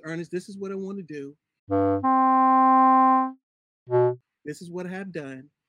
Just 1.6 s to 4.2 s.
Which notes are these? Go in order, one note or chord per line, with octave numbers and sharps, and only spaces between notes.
G2
C4
B2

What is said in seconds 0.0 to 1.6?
Ernest, this is what I want to do.